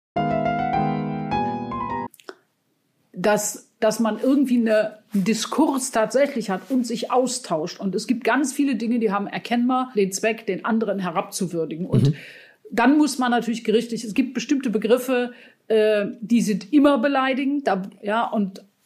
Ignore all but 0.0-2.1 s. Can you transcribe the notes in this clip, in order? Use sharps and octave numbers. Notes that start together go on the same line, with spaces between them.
D#3 G#3 B3 F5
E5
F5
F#5
D#3 G#3 B3 G5
A#2 G3 B3 G#5
C6
B5
A#2 G3 B3 A#5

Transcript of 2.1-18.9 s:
dass, dass man irgendwie eine, einen Diskurs tatsächlich hat und sich austauscht. Und es gibt ganz viele Dinge, die haben erkennbar den Zweck, den anderen herabzuwürdigen. Und mhm. dann muss man natürlich gerichtlich, es gibt bestimmte Begriffe, äh, die sind immer beleidigend, da, ja, und